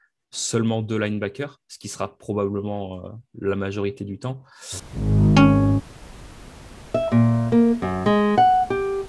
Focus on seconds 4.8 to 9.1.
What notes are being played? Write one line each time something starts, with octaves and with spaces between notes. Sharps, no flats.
G#1
C#4
E5
A#2
A#3
F#2
G#3
F#5
G4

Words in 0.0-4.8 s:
seulement deux linebackers, ce qui sera probablement euh, la majorité du temps.